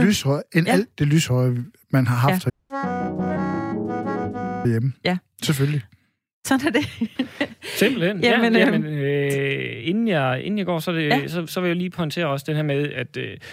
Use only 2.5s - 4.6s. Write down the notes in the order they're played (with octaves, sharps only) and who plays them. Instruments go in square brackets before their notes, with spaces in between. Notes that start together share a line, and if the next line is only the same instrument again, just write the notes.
[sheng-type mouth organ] C#4
[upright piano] F#2 [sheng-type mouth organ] B3
[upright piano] D#3 F#3
[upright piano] F#2 [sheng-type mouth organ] B3
[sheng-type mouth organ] D#4
[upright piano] D#3 F#3 [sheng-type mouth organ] C#4
[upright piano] A2
F#3 A3 D#4 G#4
[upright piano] A2 [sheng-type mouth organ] B3
[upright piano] F#3 A3 D#4 G#4 [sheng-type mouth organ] C#4
[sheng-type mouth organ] B3
[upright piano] G#1
[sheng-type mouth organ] B3
[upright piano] F#3